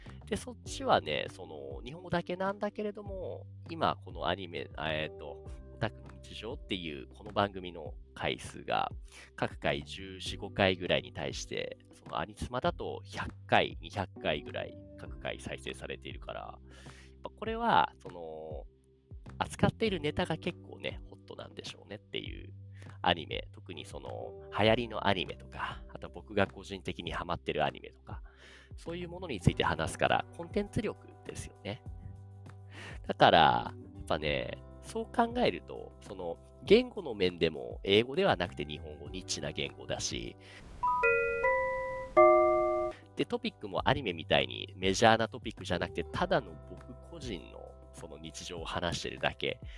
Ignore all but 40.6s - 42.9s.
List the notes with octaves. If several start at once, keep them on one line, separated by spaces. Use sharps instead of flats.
B5 D#6
A#4 C#5 F6 B6 D#7
C5 B5 B6
F4 D#5 F#5 D6 C7